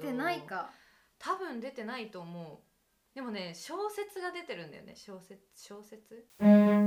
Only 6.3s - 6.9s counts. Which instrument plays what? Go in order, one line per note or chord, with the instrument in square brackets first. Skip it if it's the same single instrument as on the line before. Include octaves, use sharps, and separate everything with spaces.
[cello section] G#3